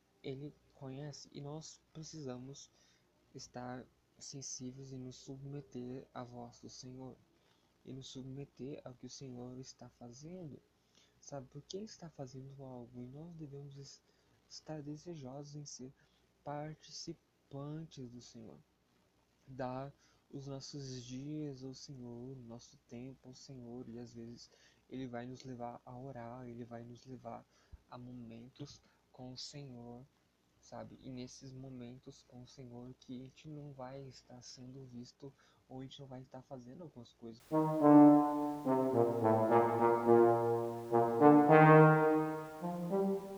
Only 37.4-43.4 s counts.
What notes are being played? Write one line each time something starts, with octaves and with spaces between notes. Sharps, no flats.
D#3
D3
C3
A#2
A2
A#2
A#2
A#2
A#2
D3
D#3
F3
G3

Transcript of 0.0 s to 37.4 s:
ele conhece e nós precisamos estar sensíveis e nos submeter à voz do Senhor e nos submeter ao que o Senhor está fazendo, sabe? Porque Ele está fazendo algo e nós devemos estar desejosos em ser participantes do Senhor, dar os nossos dias ao Senhor, nosso tempo ao Senhor e às vezes Ele vai nos levar a orar, Ele vai nos levar a momentos com o Senhor sabe? E nesses momentos com o Senhor que a gente não vai estar sendo visto ou a gente não vai estar fazendo algumas coisas.